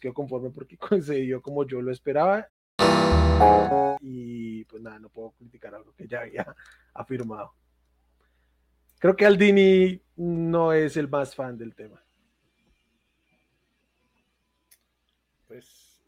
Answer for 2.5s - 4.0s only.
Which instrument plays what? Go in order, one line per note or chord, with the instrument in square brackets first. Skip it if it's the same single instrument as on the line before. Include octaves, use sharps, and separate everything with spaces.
[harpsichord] G2 A#2 E3
[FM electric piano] D#2
[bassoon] G#2 [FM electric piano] F#5 G#5
[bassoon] C#3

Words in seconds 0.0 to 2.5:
quedo conforme porque concedió como yo lo esperaba